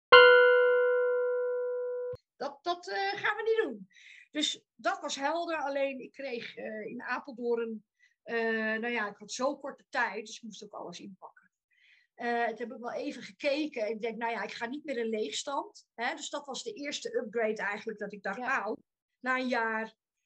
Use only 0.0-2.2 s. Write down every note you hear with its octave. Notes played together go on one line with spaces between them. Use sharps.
B4 C6 F6 F#6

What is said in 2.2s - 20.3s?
dat, dat gaan we niet doen. Dus dat was helder. Alleen ik kreeg in Apeldoorn, nou ja, ik had zo korte tijd, dus ik moest ook alles inpakken. Uh, toen heb ik wel even gekeken en ik denk, nou ja, ik ga niet meer een leegstand. Hè? Dus dat was de eerste upgrade eigenlijk, dat ik dacht, nou, na een jaar,